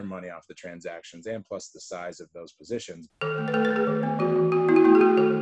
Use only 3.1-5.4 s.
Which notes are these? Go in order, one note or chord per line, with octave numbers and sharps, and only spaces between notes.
D#3 A4
A3
B4
A3 A4
B4
A3
G#4
D#3
B3
E3 F#4
E3
B3 F#4
B3 E4
F#4
A3 E4
G#4
A3 F#4
D#3 A4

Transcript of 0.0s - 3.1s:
money off the transactions and plus the size of those positions.